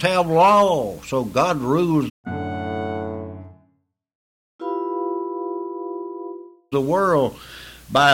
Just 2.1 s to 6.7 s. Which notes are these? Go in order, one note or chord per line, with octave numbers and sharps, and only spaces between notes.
F#2 A2 D3 F#5
E4 F4 G4 B4 F5 B5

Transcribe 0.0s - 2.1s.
have law. So God rules